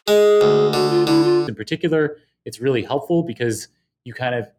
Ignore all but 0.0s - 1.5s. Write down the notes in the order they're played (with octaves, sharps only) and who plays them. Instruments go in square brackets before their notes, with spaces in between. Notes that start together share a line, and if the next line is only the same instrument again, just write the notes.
[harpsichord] G#3 [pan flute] G#4
[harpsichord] D2
[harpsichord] D3 [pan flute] F#4
[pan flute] F4
[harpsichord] D3 [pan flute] E4
[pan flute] F4